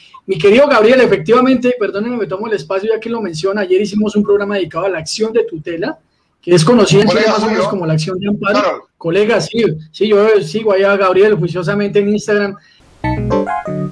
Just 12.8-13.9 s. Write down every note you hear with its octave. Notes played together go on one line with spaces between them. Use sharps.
B1 D#4 A5 B6 C#7
B1 B2 G#3
G3 D4 A4 C5 C#5
F5 F#5 G#5 C6
D3 F#3 D#5